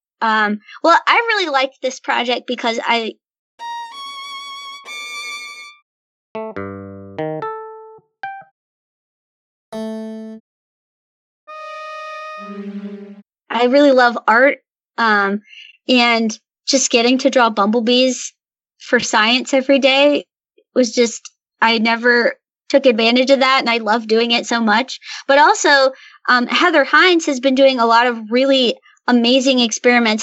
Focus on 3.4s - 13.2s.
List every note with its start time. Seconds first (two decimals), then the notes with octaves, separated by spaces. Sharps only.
3.59 A#5
3.94 C#6
4.87 D6 C#7
6.35 A3
6.56 G2
7.19 D#3
7.42 A4
8.23 G5
9.73 A3
11.49 D5 D#5
12.36 G3 G#3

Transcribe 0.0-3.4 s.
um, well, I really liked this project because I